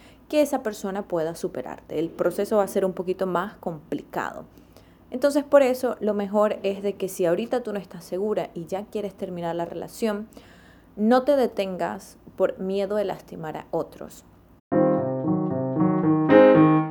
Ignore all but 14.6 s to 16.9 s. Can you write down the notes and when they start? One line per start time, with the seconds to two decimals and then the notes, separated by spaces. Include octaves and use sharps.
14.72 D#3 G3 C4 F4
14.98 C3
15.24 D#3 F#3
15.50 C3
15.76 D#3 F#3
16.03 D#3
16.29 G#3 C4 D#4
16.55 D#3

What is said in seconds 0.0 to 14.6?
que esa persona pueda superarte. El proceso va a ser un poquito más complicado. Entonces por eso lo mejor es de que si ahorita tú no estás segura y ya quieres terminar la relación, no te detengas por miedo de lastimar a otros,